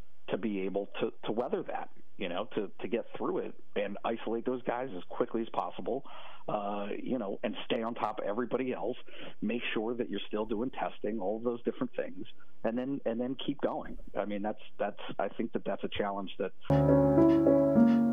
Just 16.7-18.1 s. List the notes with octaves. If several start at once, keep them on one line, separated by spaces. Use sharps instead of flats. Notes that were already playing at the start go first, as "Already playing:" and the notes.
Already playing: D2 C#4
C#4
E4
C#4
A#3